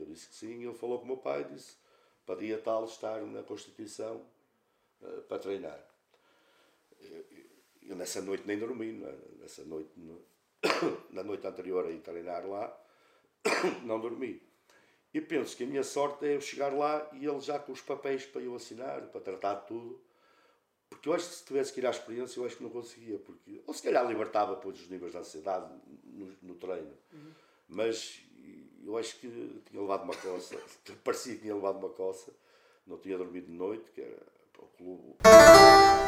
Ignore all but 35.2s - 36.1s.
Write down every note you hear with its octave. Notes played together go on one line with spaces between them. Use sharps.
A3
E4
D4
E4
G4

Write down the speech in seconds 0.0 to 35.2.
eu disse que sim. Ele falou com o meu pai e disse para dia tal estar na Constituição para treinar. Eu, nessa noite nem dormi, é? nessa noite, no, na noite anterior a ir treinar lá, não dormi. E penso que a minha sorte é eu chegar lá e ele já com os papéis para eu assinar, para tratar de tudo. Porque eu acho que se tivesse que ir à experiência, eu acho que não conseguia. Porque, ou se calhar libertava depois os níveis de ansiedade no, no treino. Uhum. Mas eu acho que tinha levado uma coça, parecia que tinha levado uma coça, não tinha dormido de noite, que era o clube,